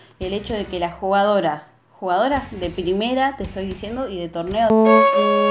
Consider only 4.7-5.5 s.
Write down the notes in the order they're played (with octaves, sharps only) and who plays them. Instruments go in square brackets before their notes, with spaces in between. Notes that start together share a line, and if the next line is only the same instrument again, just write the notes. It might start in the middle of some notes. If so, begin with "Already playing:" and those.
Already playing: [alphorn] A3
[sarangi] C#5
[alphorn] G#3 [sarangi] C#5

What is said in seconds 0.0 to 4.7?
El hecho de que las jugadoras, jugadoras de primera, te estoy diciendo, y de torneo